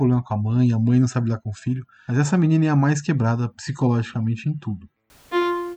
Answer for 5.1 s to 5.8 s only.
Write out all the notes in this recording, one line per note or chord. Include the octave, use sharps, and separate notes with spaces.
F4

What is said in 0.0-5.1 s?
problema com a mãe, a mãe não sabe lidar com o filho. Mas essa menina é a mais quebrada psicologicamente em tudo.